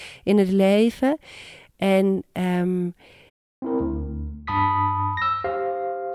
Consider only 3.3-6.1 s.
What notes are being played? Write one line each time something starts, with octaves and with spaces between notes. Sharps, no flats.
C4 E4 A#4
D2
G2 A5 B5 D#6 B6
E6 A#6
G4 C5 F5